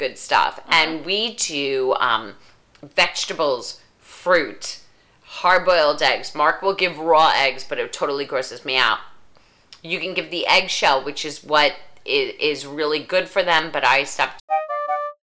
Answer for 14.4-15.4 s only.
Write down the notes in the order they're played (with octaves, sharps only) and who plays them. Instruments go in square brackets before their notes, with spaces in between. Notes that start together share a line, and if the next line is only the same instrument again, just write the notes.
[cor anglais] D#5 [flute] G5
[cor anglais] D5 [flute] F5
[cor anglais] D5 [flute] F#5